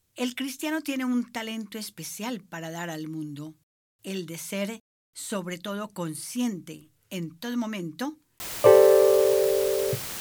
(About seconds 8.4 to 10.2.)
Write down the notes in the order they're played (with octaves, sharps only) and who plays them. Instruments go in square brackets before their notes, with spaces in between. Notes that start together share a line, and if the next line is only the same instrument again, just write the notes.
[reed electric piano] G4 A4 C5 D5